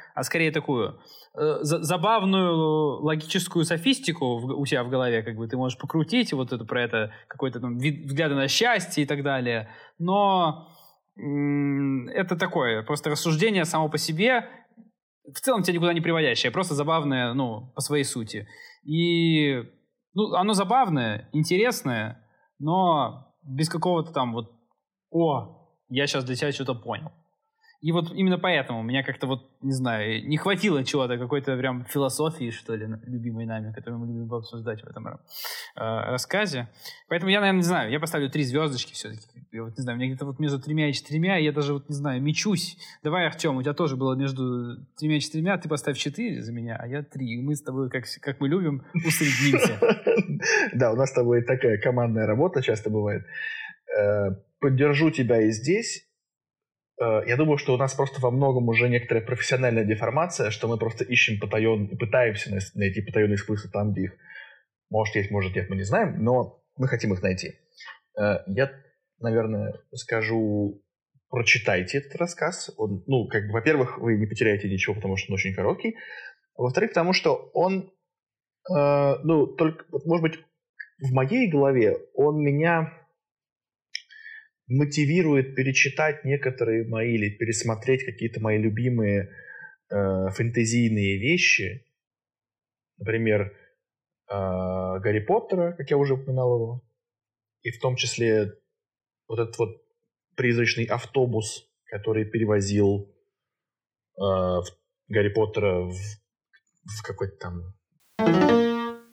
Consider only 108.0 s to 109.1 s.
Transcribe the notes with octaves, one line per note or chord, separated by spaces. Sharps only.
A3
E3
F#3
D4
A#3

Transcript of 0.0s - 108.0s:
а скорее такую э, забавную логическую софистику в, у себя в голове, как бы ты можешь покрутить вот это про это, какой-то там вид, взгляды на счастье и так далее, но это такое, просто рассуждение само по себе, в целом тебя никуда не приводящее, просто забавное, ну, по своей сути. И, ну, оно забавное, интересное, но без какого-то там вот, о, я сейчас для себя что-то понял. И вот именно поэтому меня как-то вот, не знаю, не хватило чего-то, какой-то прям философии, что ли, любимой нами, которую мы любим обсуждать в этом э, рассказе. Поэтому я, наверное, не знаю, я поставлю три звездочки все-таки. Я вот не знаю, мне где-то вот между тремя и четырьмя, я даже вот не знаю, мечусь. Давай, Артем, у тебя тоже было между тремя и четырьмя, ты поставь четыре за меня, а я три. И мы с тобой, как, как мы любим, усреднимся. Да, у нас с тобой такая командная работа часто бывает. Э, поддержу тебя и здесь, я думаю, что у нас просто во многом уже некоторая профессиональная деформация, что мы просто ищем потаен и пытаемся найти потаенные смыслы там, где их может есть, может нет, мы не знаем, но мы хотим их найти. Э, я, наверное, скажу, прочитайте этот рассказ. Он, ну, как бы, во-первых, вы не потеряете ничего, потому что он очень короткий. Во-вторых, потому что он, э, ну, только, может быть, в моей голове он меня мотивирует перечитать некоторые мои или пересмотреть какие-то мои любимые э, фэнтезийные вещи. Например, э, Гарри Поттера, как я уже упоминал его. И в том числе вот этот вот призрачный автобус, который перевозил э, Гарри Поттера в, в какой-то там